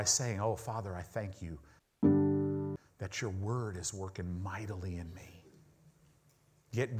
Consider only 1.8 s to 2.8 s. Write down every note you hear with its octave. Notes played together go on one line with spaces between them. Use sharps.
G2 D3 G3 D4